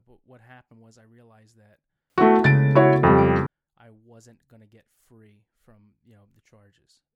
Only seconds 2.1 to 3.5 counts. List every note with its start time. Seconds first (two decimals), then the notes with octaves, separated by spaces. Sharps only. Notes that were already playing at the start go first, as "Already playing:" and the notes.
2.18 A3 B3 E4 F#4
2.44 C#3 G#3 A3 A6 D7
2.75 E4 F#4 C#5
3.03 F2 G3
3.18 D7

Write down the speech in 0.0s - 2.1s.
But what happened was I realized that